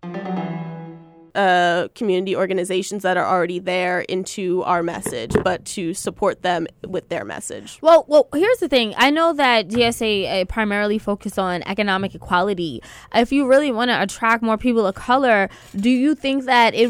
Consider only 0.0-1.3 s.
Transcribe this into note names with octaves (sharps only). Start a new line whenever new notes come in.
F3
G3
F#3
E3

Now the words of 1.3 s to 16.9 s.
uh, community organizations that are already there into our message, but to support them with their message. Well, well, here's the thing. I know that DSA uh, primarily focus on economic equality. If you really want to attract more people of color, do you think that it